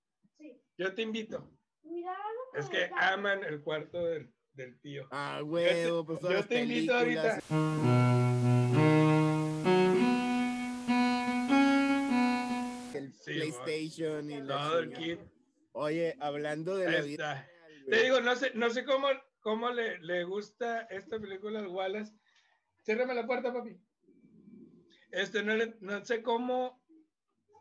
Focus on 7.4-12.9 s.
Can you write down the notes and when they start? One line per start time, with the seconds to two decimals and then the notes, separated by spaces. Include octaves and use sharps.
7.50 D#3
7.80 B2
8.42 B2
8.72 D#3
9.64 F#3
9.96 B3
10.87 B3
11.49 C#4
12.09 B3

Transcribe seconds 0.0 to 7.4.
Sí. Yo te invito. Cuidado. con Es que el aman el cuarto del, del tío. Ah, huevo, pues yo te invito ahorita.